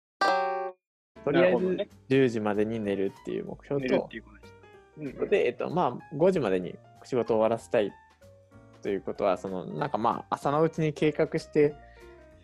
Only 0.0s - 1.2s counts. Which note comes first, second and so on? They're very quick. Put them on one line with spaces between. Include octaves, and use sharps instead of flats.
G4 D#3 F#3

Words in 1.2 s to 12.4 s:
とりあえずなるほどね10時までに寝るっていう目標と でえっと、まあ、5時までに仕事を終わらせたい ということは、その、なんかまあ、朝のうちに計画して、